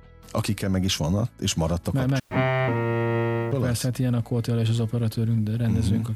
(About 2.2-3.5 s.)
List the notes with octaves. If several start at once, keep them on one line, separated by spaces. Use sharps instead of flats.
C3
A#2